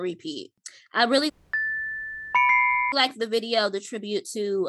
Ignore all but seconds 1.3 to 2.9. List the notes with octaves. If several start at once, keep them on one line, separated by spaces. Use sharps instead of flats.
A6
B5 C#7 D7
C7